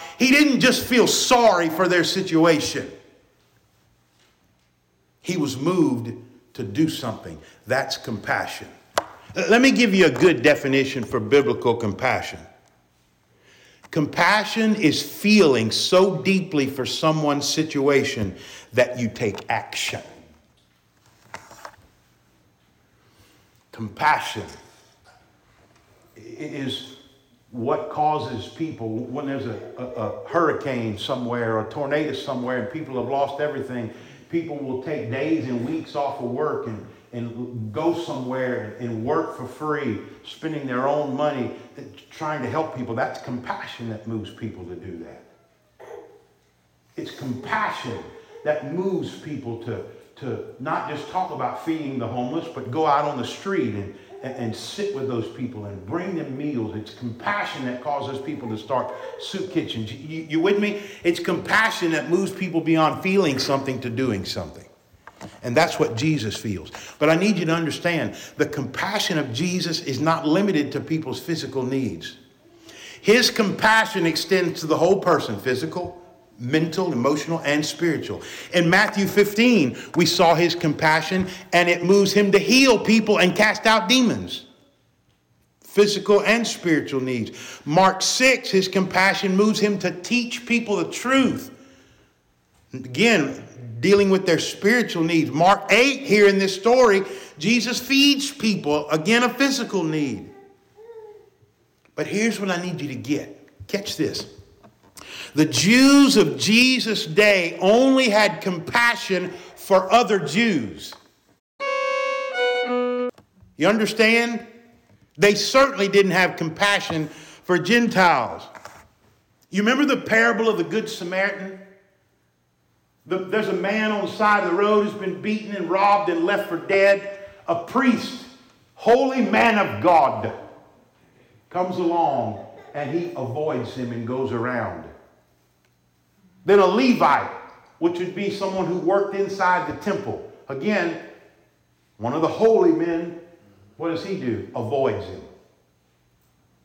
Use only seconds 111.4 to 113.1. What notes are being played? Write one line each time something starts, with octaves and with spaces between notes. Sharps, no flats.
C5 C#5
B4 F#5
B3